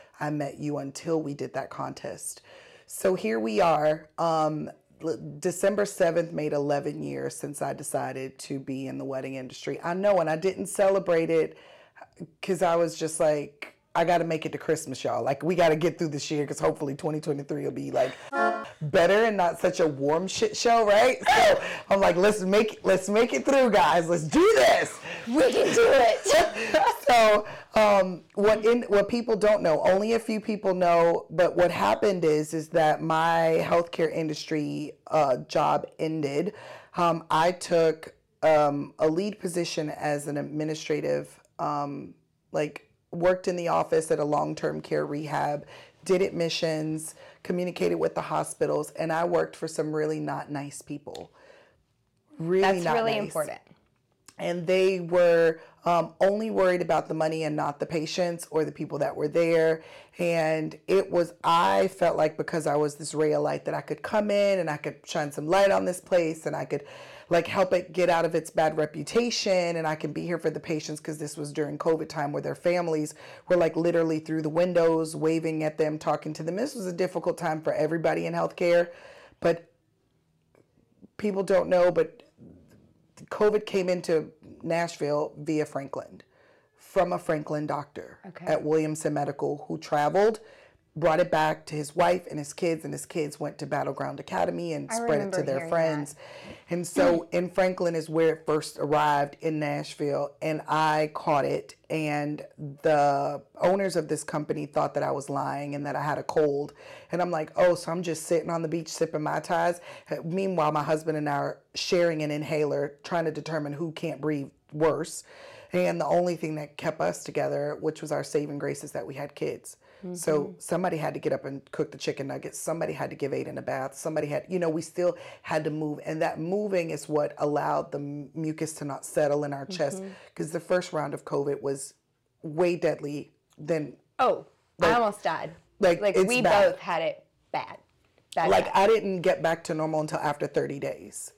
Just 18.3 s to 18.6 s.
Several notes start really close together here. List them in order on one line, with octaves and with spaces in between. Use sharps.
C#4 F4 A3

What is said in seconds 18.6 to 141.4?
better and not such a warm shit show, right? So I'm like, let's make let's make it through, guys. Let's do this. We can do it. so um, what in what people don't know, only a few people know. But what happened is is that my healthcare industry uh, job ended. Um, I took um, a lead position as an administrative, um, like worked in the office at a long term care rehab, did admissions, communicated with the hospitals, and I worked for some really not nice people. Really That's not really nice important. And they were um, only worried about the money and not the patients or the people that were there. And it was, I felt like because I was this ray of light that I could come in and I could shine some light on this place and I could like help it get out of its bad reputation and I can be here for the patients because this was during COVID time where their families were like literally through the windows waving at them, talking to them. This was a difficult time for everybody in healthcare, but people don't know, but COVID came into Nashville via Franklin from a Franklin doctor Okay. at Williamson Medical who traveled, brought it back to his wife and his kids, and his kids went to Battleground Academy and spread it to their friends. And so in Franklin is where it first arrived in Nashville, and I caught it. And the owners of this company thought that I was lying and that I had a cold. And I'm like, oh, so I'm just sitting on the beach sipping mai tais. Uh, meanwhile, my husband and I are sharing an inhaler, trying to determine who can't breathe worse. And the only thing that kept us together, which was our saving grace, is that we had kids. So mm-hmm. somebody had to get up and cook the chicken nuggets. Somebody had to give Aiden a bath. Somebody had, you know, we still had to move. And that moving is what allowed the mucus to not settle in our chest. Mm-hmm. Because the first round of COVID was way deadly than, Oh, I almost died. like, Like, we bad. both had it bad. Like. I didn't get back to normal until after 30 days.